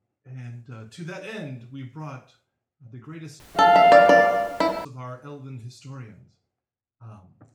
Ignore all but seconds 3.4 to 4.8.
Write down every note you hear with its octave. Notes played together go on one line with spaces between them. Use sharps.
A4 F5
E5
D5
D5
E4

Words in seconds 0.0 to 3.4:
and uh, to that end, we brought the greatest